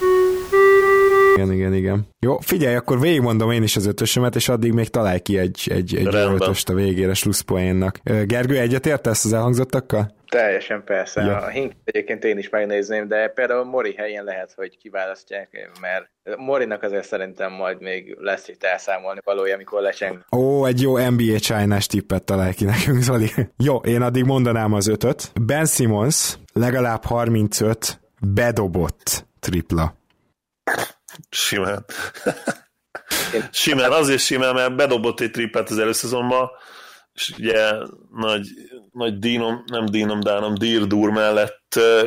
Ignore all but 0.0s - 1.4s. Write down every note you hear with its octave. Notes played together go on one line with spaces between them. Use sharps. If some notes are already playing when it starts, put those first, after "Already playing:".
Already playing: F#4
G4
G4
G4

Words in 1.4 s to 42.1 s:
Igen, igen, igen. Jó, figyelj, akkor végigmondom én is az ötösömet, és addig még találj ki egy, egy, egy ötöst a végére slusszpoénnak. Gergő, egyetértesz az elhangzottakkal? Teljesen persze. Ja. A Hink egyébként én is megnézném, de például Mori helyén lehet, hogy kiválasztják, mert Morinak azért szerintem majd még lesz itt elszámolni valója, amikor lecseng. Ó, egy jó NBA csájnás tippet találj ki nekünk, Zoli. jó, én addig mondanám az ötöt. Ben Simmons legalább 35 bedobott tripla. Simán. simán, azért simán, mert bedobott egy triplet az előszezonban, és ugye nagy, nagy dínom, nem dínom, dánom, Dirdur mellett